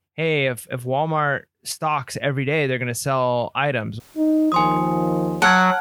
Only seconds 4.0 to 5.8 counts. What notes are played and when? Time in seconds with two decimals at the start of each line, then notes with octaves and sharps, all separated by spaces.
4.16 D#4
4.52 D#2 D#3 F3 G#5 C6 D#6
5.42 F#3 F#5 A5 F6 G#6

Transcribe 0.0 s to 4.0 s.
hey, if if Walmart stocks every day, they're going to sell items.